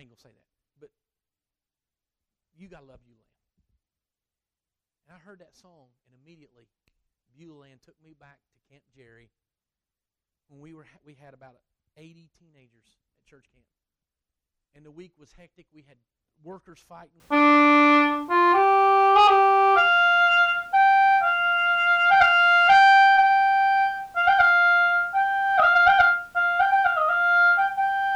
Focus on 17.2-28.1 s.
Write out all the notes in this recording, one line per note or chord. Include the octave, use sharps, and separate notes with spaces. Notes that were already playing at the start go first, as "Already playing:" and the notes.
D4
F4
G4
G#4
G4
F5
G5
F5
G5
F5
G5
G5
F5
G5
F5
G5
D#5
F5
F5
G5
F5
F5
G5
G5
F5
D#5
F5
G5
G5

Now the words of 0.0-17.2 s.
ain't gonna say that, you got to love Beulah Land. And I heard that song, and immediately Beulah Land took me back to Camp Jerry when we were we had about 80 teenagers at church camp. And the week was hectic. We had workers fighting,